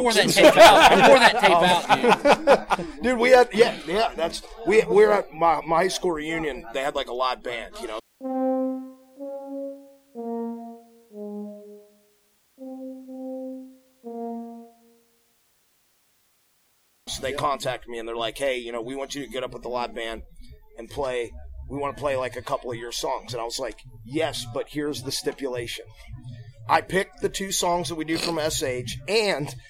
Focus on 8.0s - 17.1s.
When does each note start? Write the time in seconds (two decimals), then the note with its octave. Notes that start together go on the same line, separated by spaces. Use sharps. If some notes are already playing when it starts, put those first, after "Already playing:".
8.22 C4
9.19 C#4
10.16 A#3
11.13 G#3
12.59 C4
13.07 C4
14.04 A#3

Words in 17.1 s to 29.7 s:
So they contacted me and they're like, "Hey, you know, we want you to get up with the live band and play. We want to play like a couple of your songs." And I was like, "Yes, but here's the stipulation." I picked the two songs that we do from SH, and